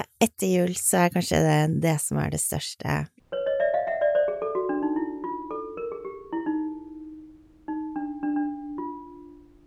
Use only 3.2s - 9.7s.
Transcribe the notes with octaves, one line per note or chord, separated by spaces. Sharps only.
B4 C#5
C#5 D#5
D5 E5
D#5 F5
E5 F#5
D5 E5
C5 D5
G#4
A4
F#4
D4
D#4
E4
F4
A4
A#4
G#4
G4
E4
D#4
D#4
D4
D4
D4
F4